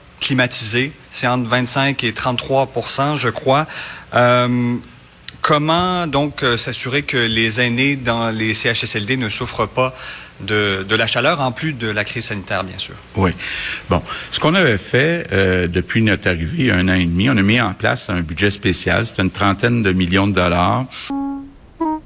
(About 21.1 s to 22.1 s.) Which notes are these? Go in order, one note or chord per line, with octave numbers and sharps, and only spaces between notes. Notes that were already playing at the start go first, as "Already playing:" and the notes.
Already playing: C#4
E4
D#4